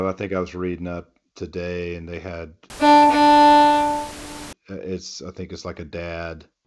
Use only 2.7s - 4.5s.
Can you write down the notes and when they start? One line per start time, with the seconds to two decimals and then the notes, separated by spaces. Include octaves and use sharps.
2.81 D4
3.11 D4